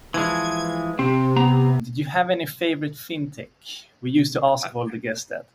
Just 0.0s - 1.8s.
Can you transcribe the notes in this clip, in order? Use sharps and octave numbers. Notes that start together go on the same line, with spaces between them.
E3 F3 G#3 G#6
C3 C4
B3 A#5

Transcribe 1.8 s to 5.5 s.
Did you have any favorite fintech? We used to ask all the guests that.